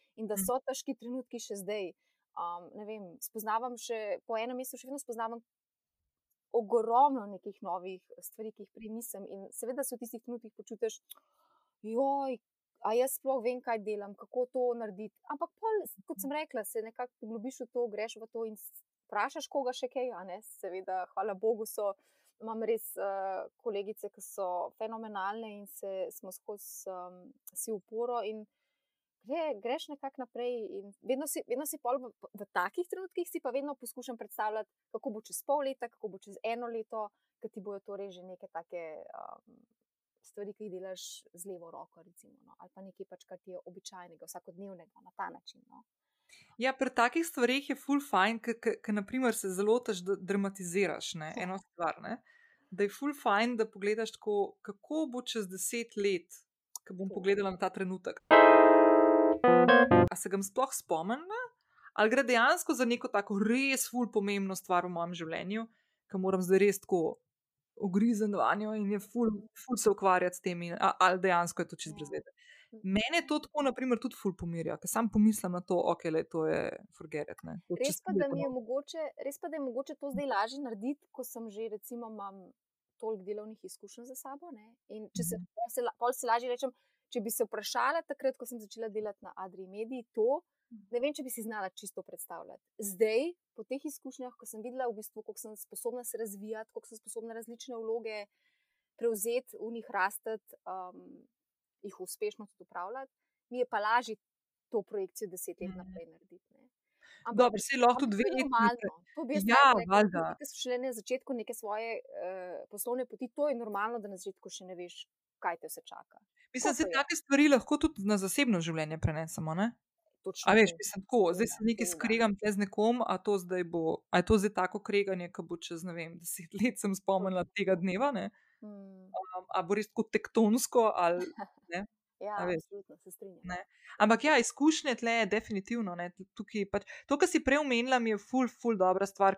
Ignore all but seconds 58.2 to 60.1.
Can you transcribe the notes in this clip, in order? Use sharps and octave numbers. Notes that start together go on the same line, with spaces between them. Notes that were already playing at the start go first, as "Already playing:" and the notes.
D#4 E4 G#4 A4 C5 E5
F3 B3
A#3 B3 C5 C#5 G#6
G2 B2 F3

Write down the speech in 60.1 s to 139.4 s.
A se ga sploh spomnila, ali gre dejansko za neko tako res full pomembno stvar v mojem življenju, ki moram zdaj res tako ugrizen vanjo in je full, full se ukvarjati s tem, in, a, ali dejansko je to čez Ja. brez veze. Mene to tako, naprimer, tudi ful pomirja, ker sam pomislim na to, ok, le, to je forget. Ne, to Res pa, da je bom- mogoče, res pa, da je mogoče to zdaj lažje narediti, ko sem že, recimo, imam toliko delovnih izkušenj za sabo. Ne? In če se, Mhm. pol se, pol se lažje rečem, če bi se vprašala takrat, ko sem začela delati na Adri Mediji, to ne vem, če bi si znala čisto predstavljati. Zdaj, po teh izkušnjah, ko sem videla, v bistvu, kako sem sposobna se razvijati, kako sem sposobna različne vloge prevzeti, v njih rasteti, um, jih uspešno tudi upravljati, mi je pa lažje to projekcijo deset let Mhm. naprej narediti. Ne? Dobro, se lahko tudi dve leti. To bi jaz Ja, rekla, ki so šele na začetku neke svoje uh, poslovne poti, to je normalno, da na začetku še ne veš, kaj te vse čaka. Mislim, da se take stvari lahko tudi na zasebno življenje prenesemo. Ne? Točno A veš, mislim, tako, zdaj se Seveda, nekaj skregam z nekom, a to zdaj bo, a je to zdaj tako kreganje, ki bo čez, ne vem, deset let sem spomnila tega dneva, ne? Mm. Um, a bo res tako tektonsko ali ne? Ja, absolutno se strinjam. Ampak ja, izkušnje tle je definitivno. Ne, tu- tukaj pač, to, kar si prej omenila, mi je ful, ful dobra stvar,